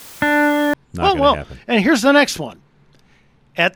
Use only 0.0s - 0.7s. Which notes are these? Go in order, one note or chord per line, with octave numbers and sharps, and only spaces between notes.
D4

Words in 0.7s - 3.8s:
Not gonna well, happen. and here's the next one. At